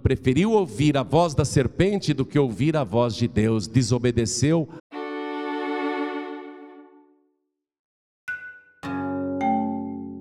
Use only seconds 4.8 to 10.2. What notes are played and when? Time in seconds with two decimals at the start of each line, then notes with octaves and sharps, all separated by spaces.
4.92 D4 F#4 A4
8.28 F#6
8.83 F#2 C#3
9.41 A3 G5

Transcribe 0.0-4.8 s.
preferiu ouvir a voz da serpente do que ouvir a voz de Deus, desobedeceu